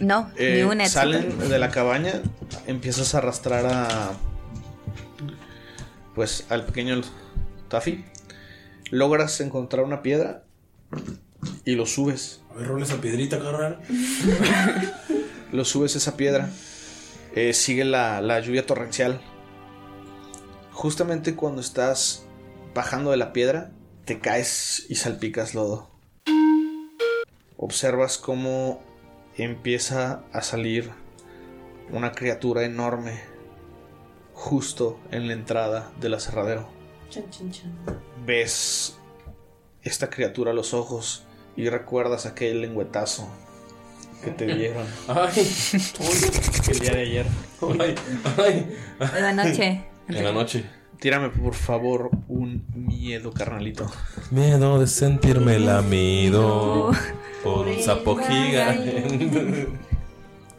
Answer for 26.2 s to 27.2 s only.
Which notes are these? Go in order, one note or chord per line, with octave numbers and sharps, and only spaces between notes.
D#4
A#4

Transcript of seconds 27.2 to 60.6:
Observas cómo empieza a salir una criatura enorme justo en la entrada del aserradero. Chan, chan, chan. Ves esta criatura a los ojos y recuerdas aquel lengüetazo que te dieron Ay, el día de ayer. ay, ay. De la noche. En la noche. Tírame por favor un miedo, carnalito. Miedo de sentirme lamido por un sapo gigante.